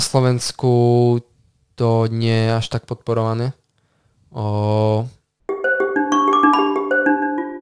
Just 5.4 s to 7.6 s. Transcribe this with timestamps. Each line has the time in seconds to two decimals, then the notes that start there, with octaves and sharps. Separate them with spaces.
5.49 G4
5.64 C5
5.80 G4
5.96 D4
6.12 D4 C#6
6.28 G4
6.33 D6
6.43 D4
6.53 B5
6.59 G4
6.76 G4
6.91 C5
7.06 D4
7.22 D4
7.38 F4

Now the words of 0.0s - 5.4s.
Slovensku to nie je až tak podporované. O,